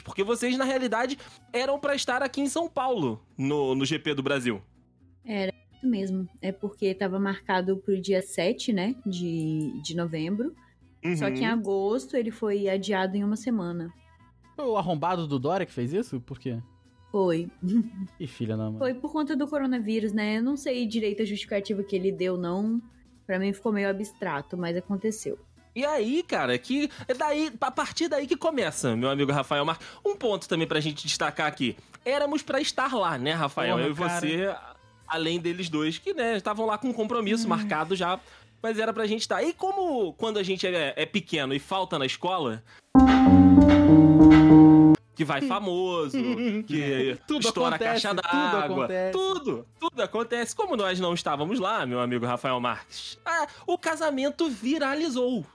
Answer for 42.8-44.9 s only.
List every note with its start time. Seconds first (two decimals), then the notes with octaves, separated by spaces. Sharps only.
42.95 C4
43.26 F#2
43.57 D4
43.88 D#3
44.19 D#3
44.50 D#3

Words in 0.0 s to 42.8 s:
Porque vocês, na realidade, eram pra estar aqui em São Paulo no, no GP do Brasil. Isso mesmo. É porque tava marcado pro dia 7, né? De, de novembro. Só que em Uhum. agosto ele foi adiado em uma semana. Foi o arrombado do Dória que fez isso? Por quê? Foi. Ih, filha da mãe. Foi por conta do coronavírus, né? Eu não sei direito a justificativa que ele deu, não. Pra mim ficou meio abstrato, mas aconteceu. E aí, cara, que é daí, a partir daí que começa, meu amigo Rafael Mar. Um ponto também pra gente destacar aqui. Éramos pra estar lá, né, Rafael? Porra, eu e você, além deles dois, que, né, estavam lá com um compromisso marcado já, mas era pra gente estar. E como quando a gente é, é pequeno e falta na escola,